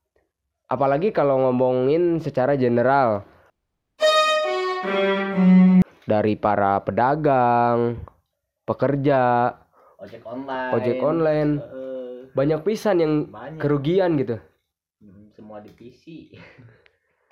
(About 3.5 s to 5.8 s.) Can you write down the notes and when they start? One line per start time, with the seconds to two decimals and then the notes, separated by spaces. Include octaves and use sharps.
4.01 D#5
4.44 F#4
4.84 G3
5.35 F#3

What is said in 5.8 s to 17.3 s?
dari para pedagang, pekerja, ojek online ojek online, banyak pisan yang banyak kerugian gitu. Hmm, semua di PC